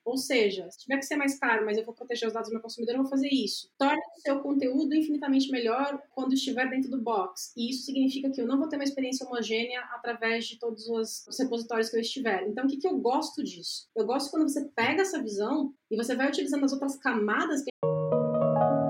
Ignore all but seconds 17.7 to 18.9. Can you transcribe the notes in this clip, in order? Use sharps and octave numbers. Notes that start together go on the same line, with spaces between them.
D#3 A#4 C#5
A#3 B4 D#5
D#5
D#3 C#5 E5
G#5
D#5 F#5
C#4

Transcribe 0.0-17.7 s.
Ou seja, se tiver que ser mais caro, mas eu vou proteger os dados do meu consumidor, eu vou fazer isso. Torne o seu conteúdo infinitamente melhor quando estiver dentro do box. E isso significa que eu não vou ter uma experiência homogênea através de todos os repositórios que eu estiver. Então, o que, que eu gosto disso? Eu gosto quando você pega essa visão e você vai utilizando as outras camadas que